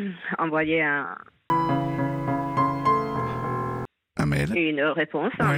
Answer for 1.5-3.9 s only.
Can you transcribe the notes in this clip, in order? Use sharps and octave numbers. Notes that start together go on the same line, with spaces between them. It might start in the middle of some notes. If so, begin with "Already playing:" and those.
Already playing: C#3 E3 B5
C#3
C#3
C#3
C#3 C6
A3 C6
E1
E1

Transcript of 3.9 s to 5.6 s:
Un mail. une réponse en Ouais.